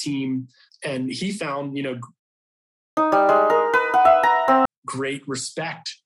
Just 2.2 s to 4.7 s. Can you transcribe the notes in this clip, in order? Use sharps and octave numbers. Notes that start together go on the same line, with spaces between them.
D#4
G3
G#3
A#4
B4
F#5
E5
A#5
C4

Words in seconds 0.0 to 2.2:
team. And he found, you know,